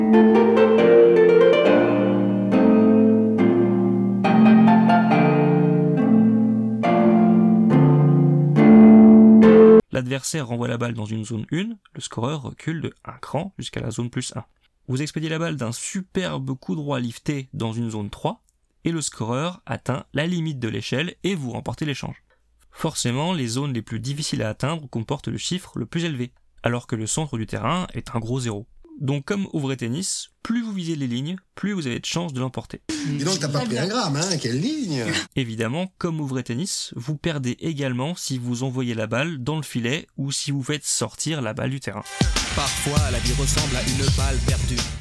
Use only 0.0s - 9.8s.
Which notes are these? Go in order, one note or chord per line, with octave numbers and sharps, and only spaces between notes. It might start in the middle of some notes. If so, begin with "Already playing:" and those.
Already playing: A2 A3 D#4
F4 A4
G4 A#4
A4 C5
F3 C4 F4 A#4 D5
A4
A#4
C5
D5
A#2 G3 D4 F4 C5 D#5
A2 A3 C4 D#4
A#2 G3 C4 F4
C3 F3 A3 D#5 G5
D#5 G5
F5 A5
F5 A5
D3 F3 A#3 D#5 G5
A#2 A3 C4
A2 F3 A#3 F4 D5 F5
D3 F3 C4
A2 A3 D4 F4
F3 A3 D#4 A4 C5